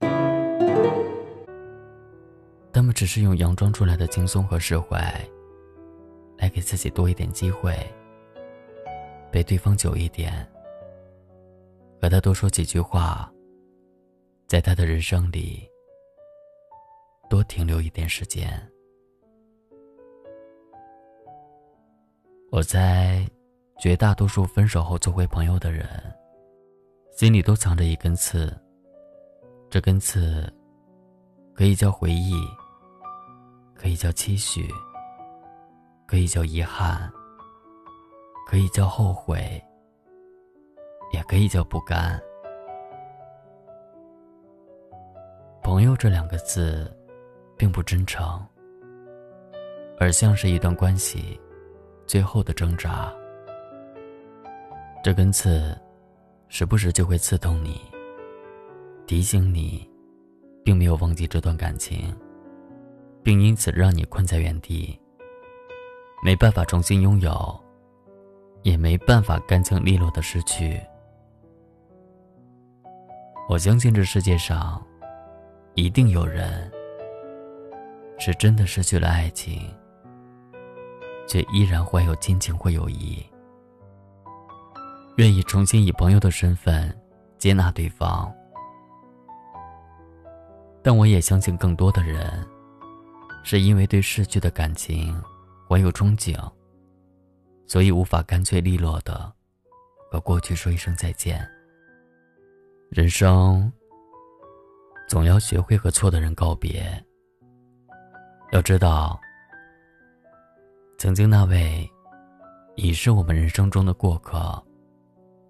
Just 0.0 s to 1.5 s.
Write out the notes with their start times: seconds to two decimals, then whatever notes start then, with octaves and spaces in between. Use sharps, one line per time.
0.01 E2 C#3 E3 E4
0.60 F4
0.67 G2 E4
0.72 D#3 A4
0.84 A#4